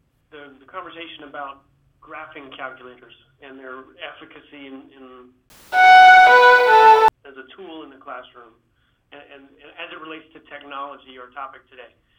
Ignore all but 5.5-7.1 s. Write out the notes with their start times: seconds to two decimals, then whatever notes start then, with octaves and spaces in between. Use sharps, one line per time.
5.75 F#5
6.30 B4
6.69 A4